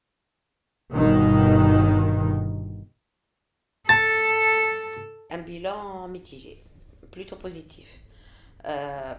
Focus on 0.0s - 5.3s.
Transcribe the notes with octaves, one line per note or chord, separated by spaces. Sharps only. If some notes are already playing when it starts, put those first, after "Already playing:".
G1 B2 D#3
A4 A5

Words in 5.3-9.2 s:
un bilan mitigé, plutôt positif. Euh,